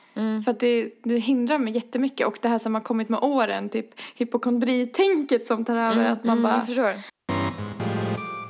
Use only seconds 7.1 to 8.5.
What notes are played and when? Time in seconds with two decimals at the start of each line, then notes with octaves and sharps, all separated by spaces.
7.29 G2 E3 B3 C#4 A#5 C6
7.58 G#2
7.80 A2 F3 G3 G#3
8.17 D6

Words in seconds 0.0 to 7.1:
För att det, det hindrar mig jättemycket. Och det här som har kommit med åren, typ hypokondritänket som tar över. att man Mm, bara,